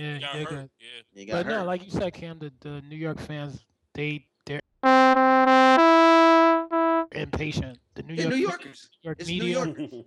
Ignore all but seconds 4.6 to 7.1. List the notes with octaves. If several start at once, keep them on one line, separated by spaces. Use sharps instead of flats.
C4
C4
C4
E4
E4